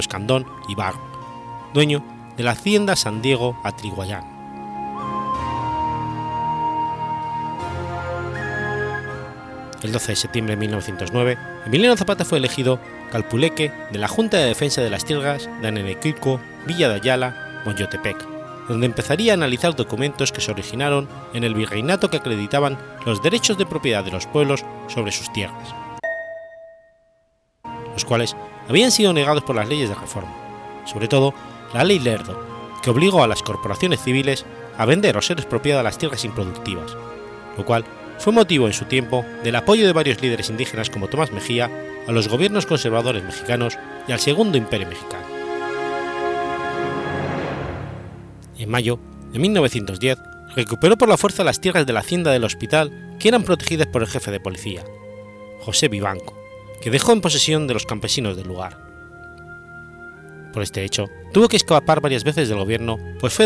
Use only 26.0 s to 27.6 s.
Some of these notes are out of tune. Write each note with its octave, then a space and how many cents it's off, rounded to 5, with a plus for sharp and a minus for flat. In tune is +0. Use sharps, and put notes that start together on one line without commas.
E5 -5